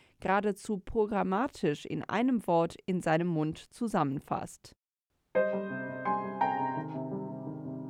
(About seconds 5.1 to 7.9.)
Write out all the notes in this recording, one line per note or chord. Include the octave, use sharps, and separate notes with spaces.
G3 C5 D#5
G3
C3
C3
G3 G#5 C6
G3
C3 G5 A#5
C3
D#3
C3
G3
C3
D#3
C3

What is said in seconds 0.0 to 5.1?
geradezu programmatisch in einem Wort in seinem Mund zusammenfasst.